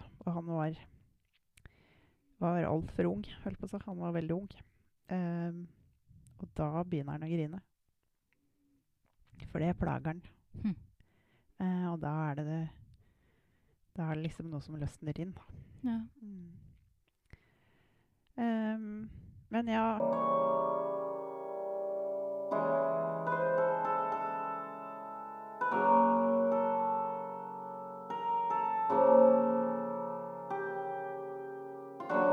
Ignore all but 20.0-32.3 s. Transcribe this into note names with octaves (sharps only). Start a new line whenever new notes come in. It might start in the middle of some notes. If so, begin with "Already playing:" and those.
Already playing: C#3 E3 G3 A#3
C#5
C#3 E3 G#3
B4
C5
A4
A4
A4
B4
C#3 F#3 A#3 A#4
A4
A#4
A4
C#3 F3 A#3
G4
F4
D3 F#3 A#3 F#4